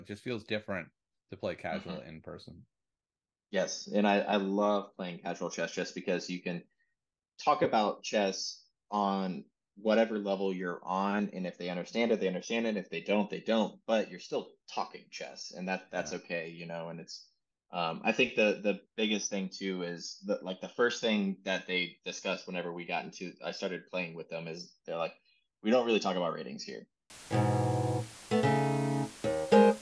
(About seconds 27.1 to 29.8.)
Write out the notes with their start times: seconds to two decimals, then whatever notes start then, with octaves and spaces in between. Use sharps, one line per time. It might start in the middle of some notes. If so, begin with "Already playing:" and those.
27.31 G#2 B2 E3
28.31 A3 B3
28.43 C#3 A3 D#4
29.24 D#2
29.51 G3 G#3 A#4 C5 D#5